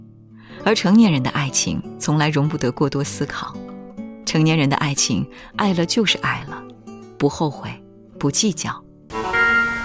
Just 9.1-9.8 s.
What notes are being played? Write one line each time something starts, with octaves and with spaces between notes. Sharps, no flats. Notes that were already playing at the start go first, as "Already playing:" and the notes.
A2
F#3
A#3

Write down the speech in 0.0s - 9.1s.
而成年人的爱情，从来容不得过多思考。成年人的爱情，爱了就是爱了。不后悔，不计较，